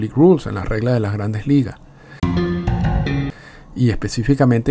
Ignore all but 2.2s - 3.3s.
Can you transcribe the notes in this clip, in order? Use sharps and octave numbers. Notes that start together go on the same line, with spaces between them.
F2
F3
A#1
G1
C#3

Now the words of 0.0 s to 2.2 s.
League Rules, en las reglas de las grandes ligas.